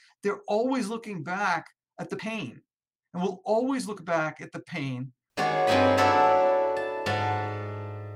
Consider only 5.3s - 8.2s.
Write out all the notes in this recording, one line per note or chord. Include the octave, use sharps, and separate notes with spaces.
D#3 G#3 F#4 G#4 C#5 D5
G2 G#3 C4 D#4 G#5 B5
D4 E4 F#4 A4 C#5 E5
A5
G#2 F#5 A5